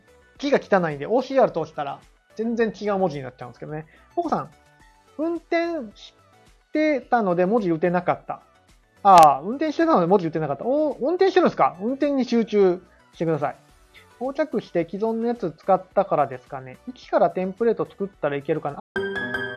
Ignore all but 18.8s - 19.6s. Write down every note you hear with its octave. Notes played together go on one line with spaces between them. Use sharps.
G3 G6
G#6
B2
G6